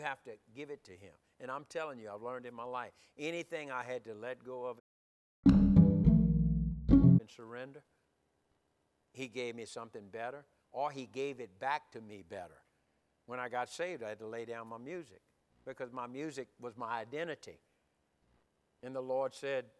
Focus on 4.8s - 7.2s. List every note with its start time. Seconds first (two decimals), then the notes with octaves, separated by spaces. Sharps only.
5.46 D1 G2 G3 C#4
5.76 G2 E3
6.05 A#1 D#3 A3
6.89 G1 C3 C#4
7.02 C3 F3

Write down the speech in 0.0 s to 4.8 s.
have to give it to Him. And I'm telling you, I've learned in my life anything I had to let go of